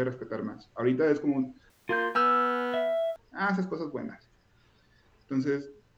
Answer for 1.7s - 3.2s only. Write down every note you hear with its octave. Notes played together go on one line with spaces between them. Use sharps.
A#3 F4 C6 G6
B3 G#5 E6 F6 G6
E5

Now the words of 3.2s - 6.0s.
ah, esas cosas buenas. Entonces,